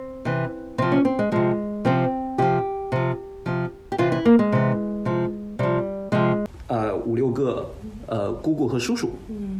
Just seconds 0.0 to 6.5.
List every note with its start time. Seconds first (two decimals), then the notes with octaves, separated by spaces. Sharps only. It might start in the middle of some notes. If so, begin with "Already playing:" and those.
Already playing: C4
0.25 C3 E3
0.78 C3 F3 C4
0.92 C#4
1.05 C4
1.19 G#3
1.32 C3 F3 G#3
1.85 C3 F3 C4
2.38 C3 F3 G4
2.92 C3 F3
3.46 C3 F3
3.92 G4
3.98 C3 E3 F4
4.12 E4
4.25 A#3
4.39 G#3
4.52 C3 E3
5.05 C3 F3
5.59 C3 F3 G3
6.12 C3 F3 G#3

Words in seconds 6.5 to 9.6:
呃五六个呃姑姑和叔叔，